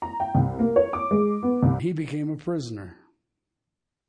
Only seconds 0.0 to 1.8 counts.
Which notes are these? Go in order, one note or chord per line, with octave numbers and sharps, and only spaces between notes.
A#5
G5
C2
A#3
C#5
D6
G#3
B3
C2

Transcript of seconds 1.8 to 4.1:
he became a prisoner.